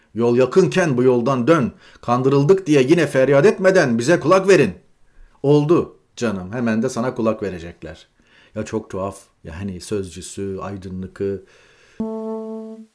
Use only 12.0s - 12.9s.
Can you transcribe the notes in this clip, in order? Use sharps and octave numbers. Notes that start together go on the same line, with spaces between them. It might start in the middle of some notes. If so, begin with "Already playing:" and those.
Already playing: A3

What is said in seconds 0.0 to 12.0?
Yol yakınken bu yoldan dön. Kandırıldık diye yine feryat etmeden bize kulak verin. Oldu canım hemen de sana kulak verecekler. Ya çok tuhaf yani sözcüsü, aydınlıkı